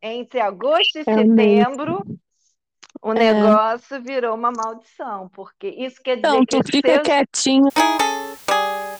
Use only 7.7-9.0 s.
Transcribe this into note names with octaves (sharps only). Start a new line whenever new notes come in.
D#4 E4 G#4
C#4 G#4 A4
G3 G#4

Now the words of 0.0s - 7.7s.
Entre agosto e É setembro, o É. negócio virou uma maldição, porque isso quer dizer Então, que tu os fica seus, quietinho